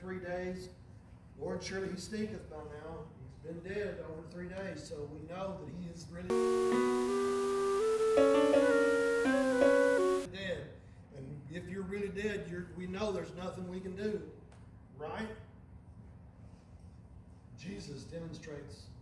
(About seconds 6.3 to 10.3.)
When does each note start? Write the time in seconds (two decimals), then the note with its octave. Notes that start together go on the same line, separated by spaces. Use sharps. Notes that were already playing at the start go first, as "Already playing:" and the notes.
Already playing: A#3 F#4
6.72 B3
7.08 G4
7.80 A4
7.99 A4
8.17 C#4
8.34 D4
8.53 C#4 A#4
8.62 B4
8.71 A#4
9.25 C4 C5
9.34 C#5
9.43 C5
9.52 B4
9.61 C#4
9.98 F#4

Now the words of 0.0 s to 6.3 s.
three days. Lord, surely he stinketh by now. He's been dead over three days, so we know that he is really